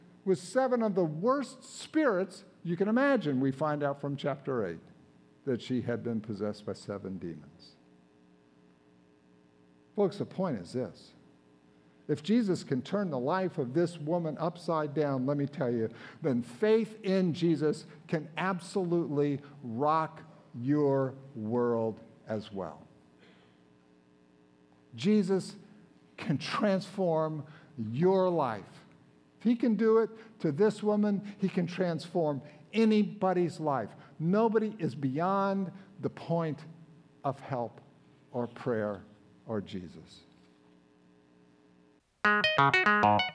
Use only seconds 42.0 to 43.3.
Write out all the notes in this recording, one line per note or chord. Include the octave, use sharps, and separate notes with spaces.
G#3
D#5
C#3
F#4
G#3
G#2
F#5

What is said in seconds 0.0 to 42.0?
with seven of the worst spirits you can imagine. We find out from chapter 8 that she had been possessed by seven demons. Folks, the point is this. If Jesus can turn the life of this woman upside down, let me tell you, then faith in Jesus can absolutely rock your world as well. Jesus can transform your life. If he can do it to this woman, he can transform anybody's life. Nobody is beyond the point of help or prayer or Jesus.